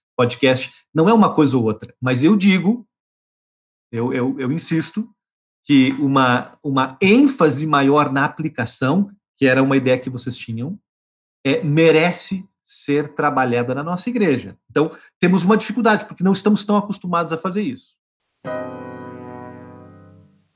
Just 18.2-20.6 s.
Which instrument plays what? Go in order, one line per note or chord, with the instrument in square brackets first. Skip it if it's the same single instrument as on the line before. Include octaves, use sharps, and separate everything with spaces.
[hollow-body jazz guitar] G2 D3 E3 [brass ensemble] B2 [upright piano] C4 B4 D#5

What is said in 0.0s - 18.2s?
podcast, não é uma coisa ou outra, mas eu digo eu, eu, eu insisto que uma, uma ênfase maior na aplicação, que era uma ideia que vocês tinham, é, merece ser trabalhada na nossa igreja. Então, temos uma dificuldade, porque não estamos tão acostumados a fazer isso.